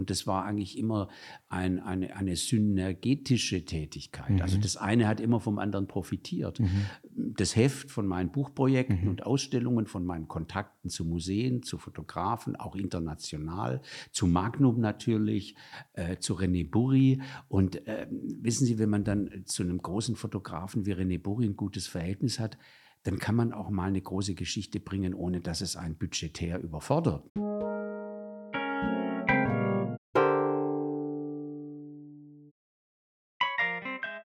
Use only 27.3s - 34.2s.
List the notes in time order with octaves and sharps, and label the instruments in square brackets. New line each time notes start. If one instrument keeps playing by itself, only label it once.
[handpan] G#3 G#4
A#4
[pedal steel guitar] C#4 A#4
[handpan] F#3 A3 C4
[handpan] C#3 G#3 A#4 [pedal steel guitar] C4 G5 B5
[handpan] A#2 B3 F5 [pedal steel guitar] G3 C#5
[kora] D3 G4 A#4 C5
[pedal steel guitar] C#5 B5
F3 A#4 D5 F5 A#5
G3 C4
G#3 E5 G6